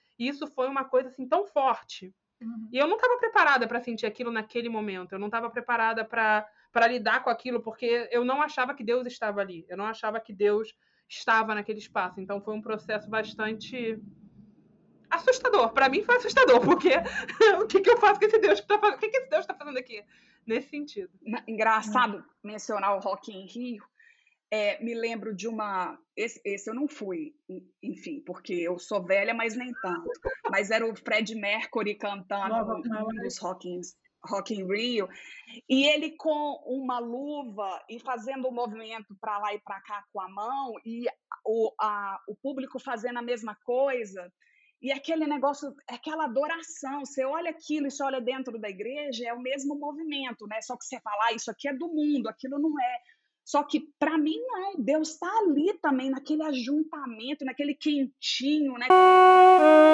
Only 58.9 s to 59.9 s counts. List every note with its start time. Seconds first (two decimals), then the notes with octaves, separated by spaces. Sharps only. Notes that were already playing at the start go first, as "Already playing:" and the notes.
Already playing: F#4
59.61 D#4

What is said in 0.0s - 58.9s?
E isso foi uma coisa assim tão forte. Uhum. E eu não estava preparada para sentir aquilo naquele momento. Eu não estava preparada para lidar com aquilo, porque eu não achava que Deus estava ali. Eu não achava que Deus estava naquele espaço. Então foi um processo bastante assustador. Para mim foi assustador, porque o que, que eu faço com esse Deus que tá fazendo? O que, que esse Deus está fazendo aqui? Nesse sentido. Engraçado mencionar o Rock em Rio. É, me lembro de uma. Esse, esse, eu não fui, enfim, porque eu sou velha, mas nem tanto. Mas era o Fred Mercury cantando um dos Rock in, Rock in Rio, e ele com uma luva e fazendo o um movimento para lá e para cá com a mão, e o, a, o público fazendo a mesma coisa. E aquele negócio, aquela adoração, você olha aquilo e você olha dentro da igreja, é o mesmo movimento, né? Só que você fala, ah, isso aqui é do mundo, aquilo não é. Só que para mim não, Deus está ali também, naquele ajuntamento, naquele quentinho, né?